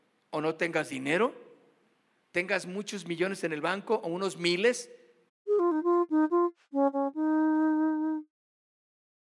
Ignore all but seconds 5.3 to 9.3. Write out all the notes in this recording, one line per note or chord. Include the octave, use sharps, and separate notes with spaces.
G#4
F4
D#4
F4
D#4
F4
C#4
C#4
D#4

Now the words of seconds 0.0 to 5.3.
o no tengas dinero, tengas muchos millones en el banco o unos miles